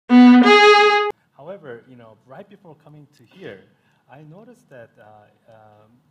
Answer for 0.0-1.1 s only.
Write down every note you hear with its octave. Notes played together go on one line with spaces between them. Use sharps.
B3
G#4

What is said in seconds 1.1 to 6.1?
however, you know, right before coming to here, I noticed that uh, um,